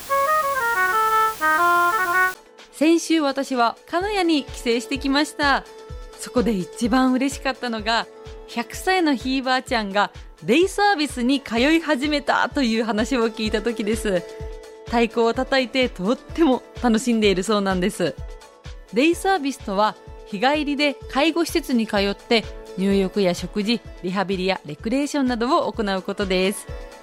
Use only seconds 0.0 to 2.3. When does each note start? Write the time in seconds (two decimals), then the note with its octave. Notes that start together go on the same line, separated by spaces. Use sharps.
0.10 C#5
0.27 D#5
0.43 C#5
0.55 C5
0.60 A#4
0.76 F#4
0.88 F#4
0.93 A4
1.09 A4
1.42 D#4
1.58 F4
1.92 A4
1.99 F#4
2.06 F4
2.13 F#4